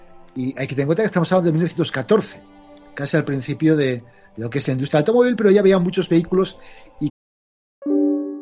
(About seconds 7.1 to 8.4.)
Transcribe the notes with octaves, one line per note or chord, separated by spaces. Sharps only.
D4 G4 C#5